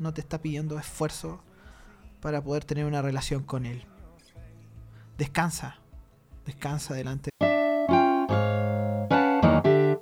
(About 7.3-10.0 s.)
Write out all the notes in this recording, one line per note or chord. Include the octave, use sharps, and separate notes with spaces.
D4 E5
C#4 F4 G5
G#2 C#5 F5
C#4 B4 F5 F#5 G#5 A5
E2 D#3 E3 F#3 A#3 D#4
D3 G4 E5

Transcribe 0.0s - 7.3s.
no te está pidiendo esfuerzo para poder tener una relación con Él. Descansa, descansa delante